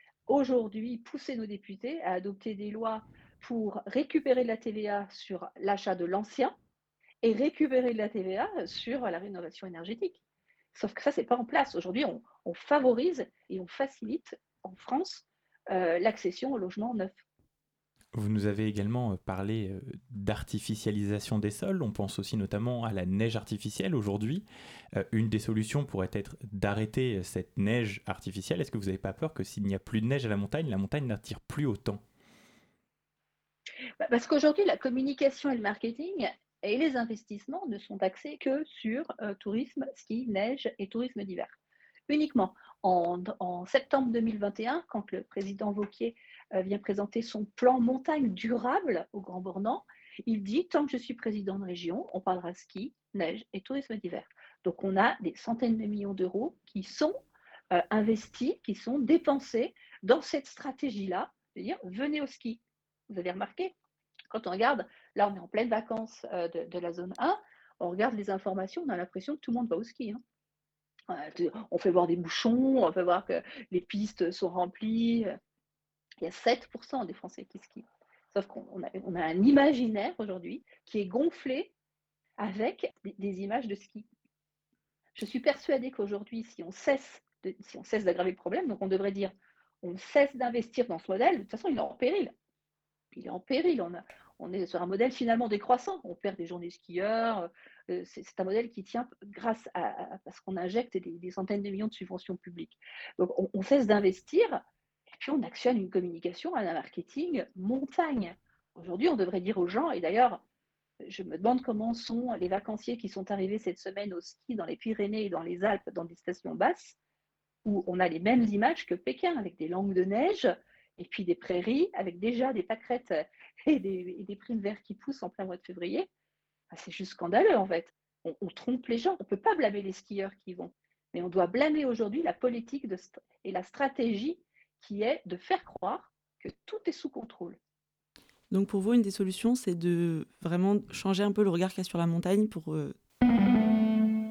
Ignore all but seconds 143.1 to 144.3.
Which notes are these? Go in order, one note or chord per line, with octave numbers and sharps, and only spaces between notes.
B3
A#3
G3
B3
A3